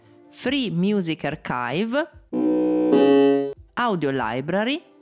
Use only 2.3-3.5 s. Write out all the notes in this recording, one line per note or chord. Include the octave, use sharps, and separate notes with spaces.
B1
C#3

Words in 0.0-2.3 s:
Free Music Archive,